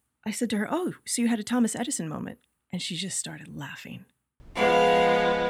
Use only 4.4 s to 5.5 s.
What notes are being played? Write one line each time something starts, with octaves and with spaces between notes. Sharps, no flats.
F3 G#3 B3 F5